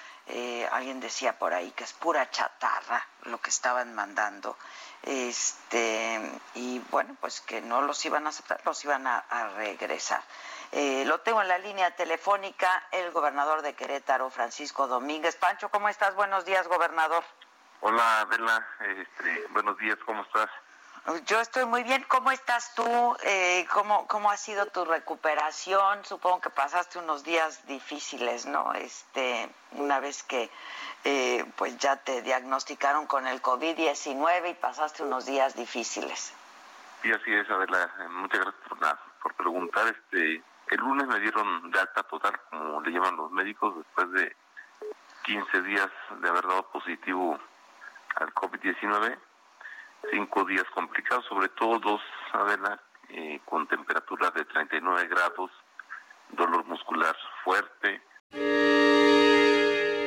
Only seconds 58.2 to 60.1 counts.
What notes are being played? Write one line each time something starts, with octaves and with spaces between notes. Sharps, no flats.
D4 G#4 A#4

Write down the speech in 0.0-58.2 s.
Eh, alguien decía por ahí que es pura chatarra lo que estaban mandando este y bueno pues que no los iban a aceptar los iban a regresar eh, lo tengo en la línea telefónica el gobernador de Querétaro, Francisco Domínguez. Pancho, ¿cómo estás? Buenos días, gobernador. Hola, Adela. Este, buenos días, ¿cómo estás? Yo estoy muy bien. ¿Cómo estás tú? Eh, ¿cómo, ¿Cómo ha sido tu recuperación? Supongo que pasaste unos días difíciles, ¿no? Este, una vez que eh, pues ya te diagnosticaron con el COVID-19 y pasaste unos días difíciles. Sí, así es, Adela. Muchas gracias por, por preguntar. Este, el lunes me dieron de alta total, como le llaman los médicos, después de 15 días de haber dado positivo al COVID-19. Cinco días complicados, sobre todo dos, a eh, con temperatura de 39 grados, dolor muscular fuerte,